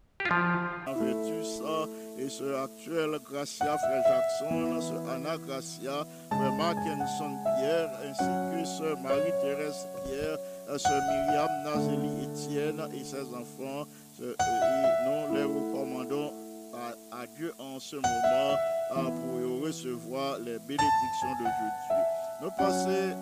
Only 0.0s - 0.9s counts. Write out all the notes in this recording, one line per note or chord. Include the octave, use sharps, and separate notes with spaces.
G4
F4
F3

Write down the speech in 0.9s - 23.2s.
Envertus et sœur actuelle Gracia, frère Jackson, sœur Anna Gracia, frère Mackinson Pierre, ainsi que sœur Marie-Thérèse Pierre, euh, sœur Myriam Nazélie Étienne et ses enfants. Euh, nous les recommandons à, Dieu en ce moment pour recevoir les bénédictions d'aujourd'hui. Nous passons